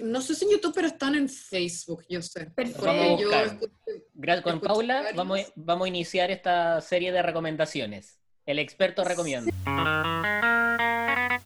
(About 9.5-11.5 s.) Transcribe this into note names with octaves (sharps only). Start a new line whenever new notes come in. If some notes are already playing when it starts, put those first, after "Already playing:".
Already playing: F#2
C#3
E3
D#3
E3
G#3
A#3
A#3
C#4
B3
B3